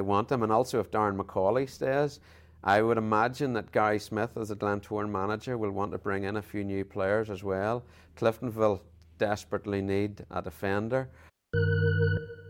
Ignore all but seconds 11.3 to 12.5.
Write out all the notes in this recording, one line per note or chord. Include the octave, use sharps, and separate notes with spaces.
G2 D#3 A#4 F#6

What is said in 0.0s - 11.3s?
want him. And also, if Darren McCauley stays, I would imagine that Gary Smith, as a Glentoran manager, will want to bring in a few new players as well. Cliftonville desperately need a defender.